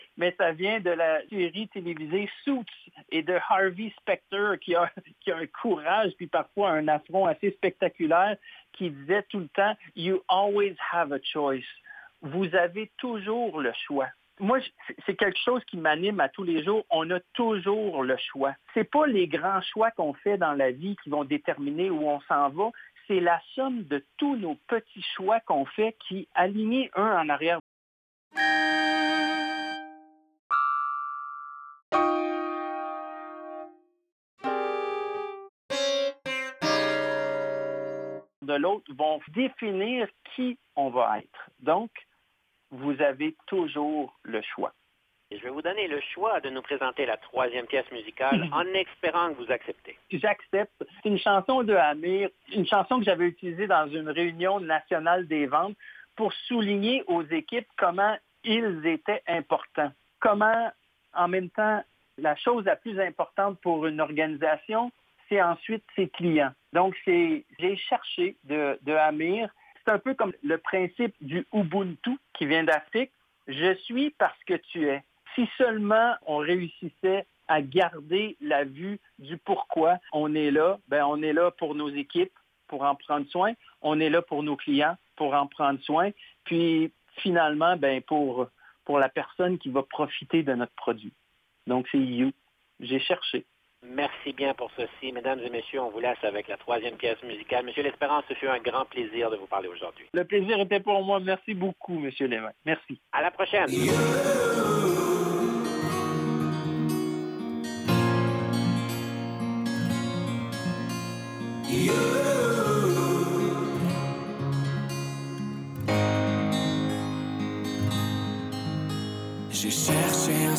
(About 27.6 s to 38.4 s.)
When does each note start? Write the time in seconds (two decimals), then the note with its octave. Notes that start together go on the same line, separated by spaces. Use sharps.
28.37 D#4 G5 G6 G#6 A#6
30.51 D6 E6 F6
31.92 D#4 F4 D#5 G5 C#6
34.44 C4 G4 G#4 A#4 D5
35.70 C4 C#4
36.26 C4
36.62 C#3 G3 D#4